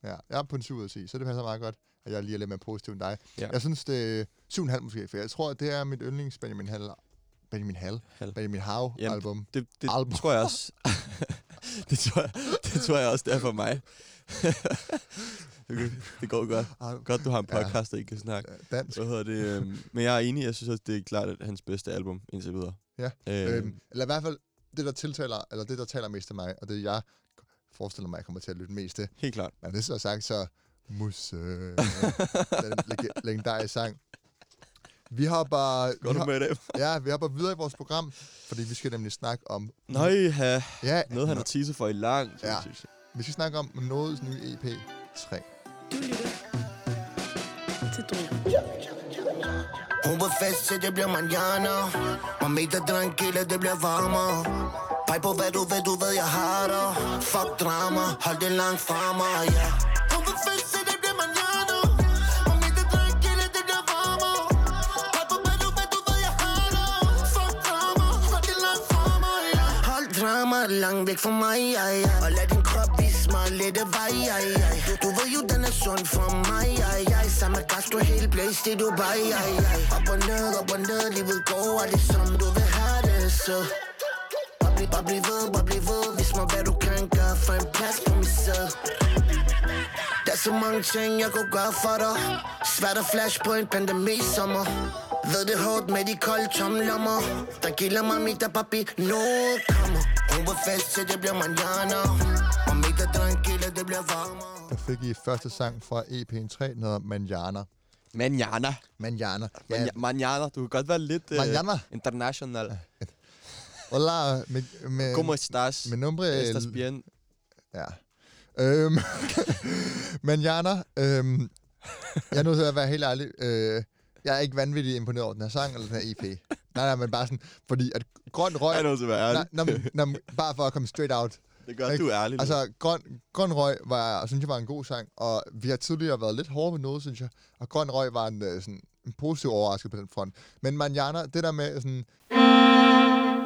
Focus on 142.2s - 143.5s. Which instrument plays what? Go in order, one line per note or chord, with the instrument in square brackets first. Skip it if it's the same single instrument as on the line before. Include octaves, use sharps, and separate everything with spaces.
[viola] A#3 C4